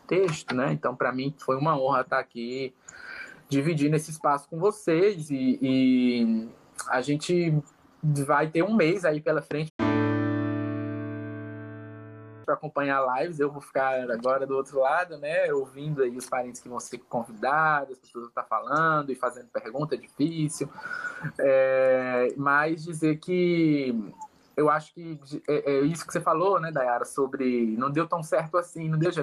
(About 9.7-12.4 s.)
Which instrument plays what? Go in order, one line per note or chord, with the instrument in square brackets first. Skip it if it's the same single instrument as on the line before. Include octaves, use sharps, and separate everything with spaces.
[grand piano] A2 A3 D4